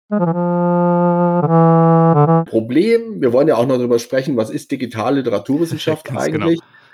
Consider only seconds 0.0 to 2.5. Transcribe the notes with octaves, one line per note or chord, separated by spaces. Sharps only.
G#3
F3
E3
F3
D3
E3
D3
E3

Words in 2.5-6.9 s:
Problem. Wir wollen ja auch noch darüber sprechen, was ist digitale Literaturwissenschaft genau. eigentlich? Genau.